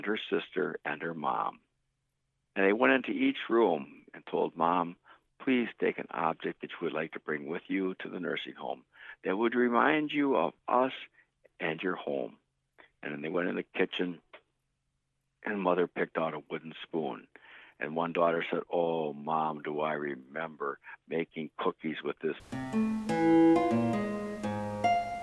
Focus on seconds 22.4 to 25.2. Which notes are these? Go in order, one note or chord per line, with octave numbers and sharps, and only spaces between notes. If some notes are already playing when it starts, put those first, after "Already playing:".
C3
A3
E3
F4
A#2
G#3
G#2
F5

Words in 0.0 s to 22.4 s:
her sister and her mom. And they went into each room and told mom, please take an object that you would like to bring with you to the nursing home that would remind you of us and your home. And then they went in the kitchen and mother picked out a wooden spoon. And one daughter said, Oh, mom, do I remember making cookies with this